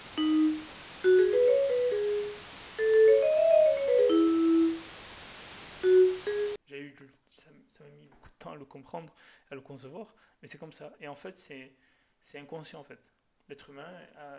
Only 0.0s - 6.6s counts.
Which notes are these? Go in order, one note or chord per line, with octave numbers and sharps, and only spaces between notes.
D#4
F#4
G#4
B4
C#5
B4
G#4
A4
A4
C#5
D#5
E5
D#5
C#5
C#5
B4
G#4
E4
F#4
G#4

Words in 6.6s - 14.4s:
J'ai eu, ça m'a mis beaucoup de temps à le comprendre, à le concevoir, mais c'est comme ça. Et en fait, c'est inconscient en fait l'être humain